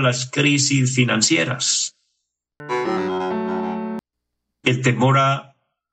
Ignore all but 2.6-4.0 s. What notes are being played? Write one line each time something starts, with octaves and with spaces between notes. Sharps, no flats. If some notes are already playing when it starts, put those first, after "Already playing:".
Already playing: D3
B2
A2 F#3
G2
F#2
F#2
A3
F#2
F#2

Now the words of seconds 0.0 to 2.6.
las crisis financieras,